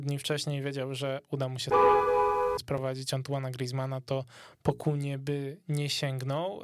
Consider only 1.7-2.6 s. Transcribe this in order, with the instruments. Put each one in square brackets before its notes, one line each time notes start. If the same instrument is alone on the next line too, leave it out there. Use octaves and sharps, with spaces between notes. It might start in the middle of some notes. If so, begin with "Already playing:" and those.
[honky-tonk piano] G#4 B4 G#5 B5 D6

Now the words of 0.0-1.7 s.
dni wcześniej wiedział, że uda mu się